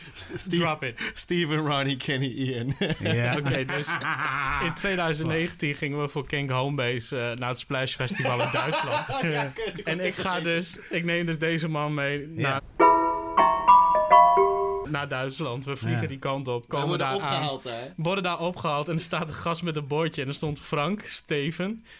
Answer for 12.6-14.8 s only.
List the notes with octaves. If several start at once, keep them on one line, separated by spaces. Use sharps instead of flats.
E4 G#4 B4 E5 B5
D#4 E5 G5 A#5 C6 C#6
B5 D6
D#5
D#5 F5 B5 C#6
G4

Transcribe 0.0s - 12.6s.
St- Steve, Drop it. Steven, Ronnie, Kenny, Ian. Ja. Oké, dus in 2019 gingen we voor Kink Homebase eh, naar het Splash Festival in Duitsland. En ik ga dus, ik neem dus deze man mee naar, Ja.